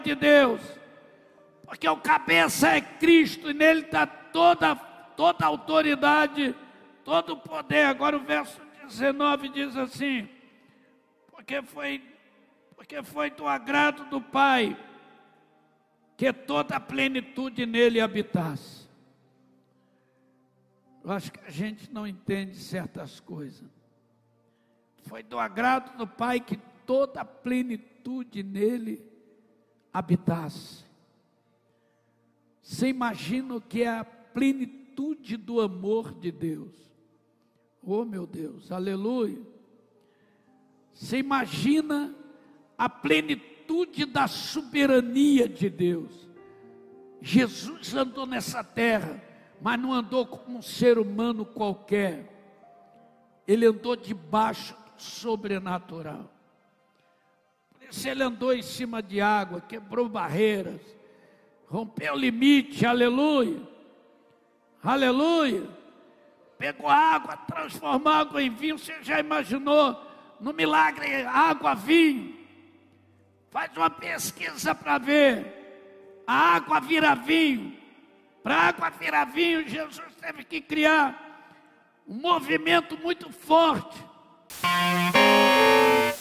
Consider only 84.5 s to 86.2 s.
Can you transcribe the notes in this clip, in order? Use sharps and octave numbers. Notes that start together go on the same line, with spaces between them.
F3
G#3 C4 C#5 D5 A#5
A4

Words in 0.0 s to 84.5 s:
de Deus, porque o cabeça é Cristo e nele está toda, toda a autoridade, todo o poder. Agora o verso 19 diz assim: porque foi, porque foi do agrado do Pai que toda a plenitude nele habitasse. Eu acho que a gente não entende certas coisas. Foi do agrado do Pai que toda a plenitude nele habitasse. Você imagina o que é a plenitude do amor de Deus. Oh meu Deus, aleluia. Você imagina a plenitude da soberania de Deus. Jesus andou nessa terra, mas não andou como um ser humano qualquer. Ele andou debaixo do sobrenatural. Por isso ele andou em cima de água, quebrou barreiras, rompeu limite, aleluia. Aleluia pegou água, transformou água em vinho. Você já imaginou no milagre água, vinho? Faz uma pesquisa para ver. A água vira vinho. Para a água virar vinho, Jesus teve que criar um movimento muito forte.